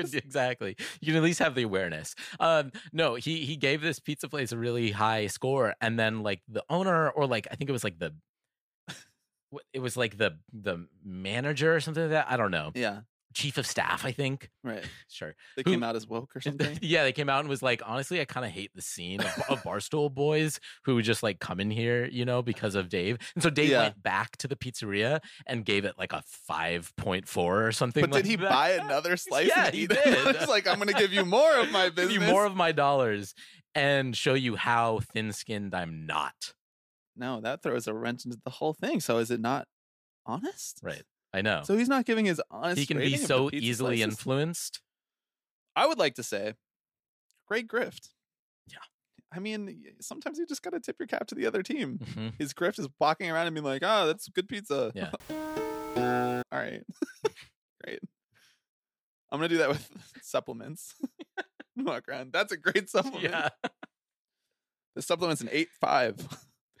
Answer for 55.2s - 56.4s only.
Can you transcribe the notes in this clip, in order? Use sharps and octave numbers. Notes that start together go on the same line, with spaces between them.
D#4
A4
B2